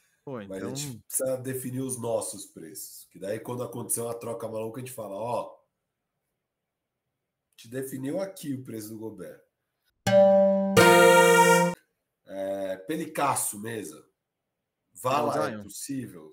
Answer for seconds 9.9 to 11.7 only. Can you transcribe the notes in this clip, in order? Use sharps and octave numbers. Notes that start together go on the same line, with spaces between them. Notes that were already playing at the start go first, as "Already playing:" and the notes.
G3
F3 F4 A#4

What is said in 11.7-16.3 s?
É, Pelicasso, mesa. Vala É, é, possível.